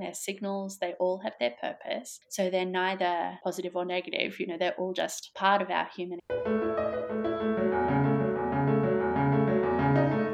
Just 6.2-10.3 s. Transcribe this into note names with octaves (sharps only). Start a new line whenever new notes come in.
B4
A3
E4
D#5
B4
A3
E4
A3
F#3
E2
C#3
A3
F#3
E2
C#3
A3
F#3
E2
C#3
A3
F#3
E2
C#3
D#4
A3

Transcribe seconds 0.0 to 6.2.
They're signals, they all have their purpose. So they're neither positive or negative, you know, they're all just part of our human